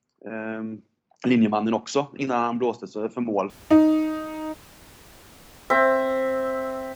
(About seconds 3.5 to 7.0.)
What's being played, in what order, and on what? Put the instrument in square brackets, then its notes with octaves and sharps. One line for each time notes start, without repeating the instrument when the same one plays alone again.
[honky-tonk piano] D#4
[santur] C4 E5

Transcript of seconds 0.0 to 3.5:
eh, linjemannen också innan han blåste för mål.